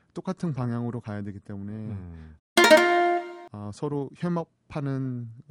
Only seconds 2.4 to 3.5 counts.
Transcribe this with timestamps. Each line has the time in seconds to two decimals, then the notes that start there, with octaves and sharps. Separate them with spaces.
2.57 F4
2.64 A#4
2.70 D#4
2.77 F4